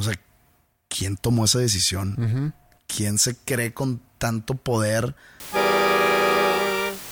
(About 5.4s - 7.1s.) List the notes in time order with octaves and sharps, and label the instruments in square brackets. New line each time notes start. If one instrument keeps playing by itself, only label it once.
[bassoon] E2 [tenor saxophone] G3 [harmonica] F#4 G#5 D#6 [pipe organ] A#4 D6